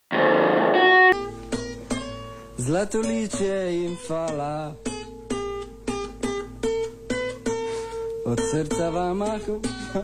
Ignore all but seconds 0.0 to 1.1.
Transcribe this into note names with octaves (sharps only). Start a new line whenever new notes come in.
D#2 G#2
F#4